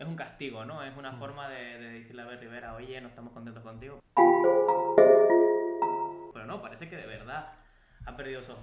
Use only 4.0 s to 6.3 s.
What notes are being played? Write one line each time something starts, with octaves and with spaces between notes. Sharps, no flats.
F4 G4 F5 G5 G#5 B5
G#4 C5
A#5
G4 G#4 C5 D#5 E5
F4
A#5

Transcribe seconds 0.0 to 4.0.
un castigo, ¿no? Es una forma de, de decirle a Ver Rivera, oye, no estamos contentos contigo,